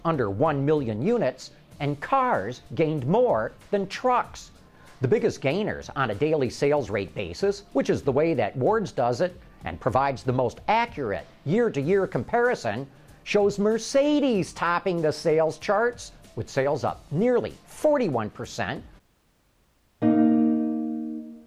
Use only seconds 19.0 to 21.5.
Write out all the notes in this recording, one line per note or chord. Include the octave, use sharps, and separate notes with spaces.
A#3 D#4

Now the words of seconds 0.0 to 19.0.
under 1 million units, and cars gained more than trucks. The biggest gainers on a daily sales rate basis, which is the way that Wards does it and provides the most accurate year to year comparison, shows Mercedes topping the sales charts with sales up nearly 41%,